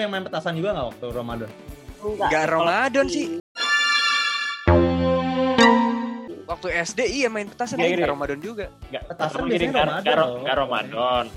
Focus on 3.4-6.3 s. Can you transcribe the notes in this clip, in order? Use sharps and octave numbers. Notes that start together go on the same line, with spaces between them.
D6 F6 A6
F2 C4
A#3 A#5 B5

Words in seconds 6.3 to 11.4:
Waktu SD iya main petasan, Iya, tapi iya. Ramadan juga. Nggak, Petasan jadi nggak- Ramadan nggak ro- loh. nggak Ramadan.